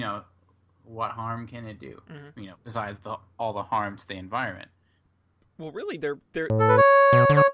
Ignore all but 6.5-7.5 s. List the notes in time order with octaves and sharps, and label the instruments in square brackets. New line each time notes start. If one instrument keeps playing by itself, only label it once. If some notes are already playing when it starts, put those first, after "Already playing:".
Already playing: [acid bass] A2
[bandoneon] A4
B4
C#5
[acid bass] B2
D3
[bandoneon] C#5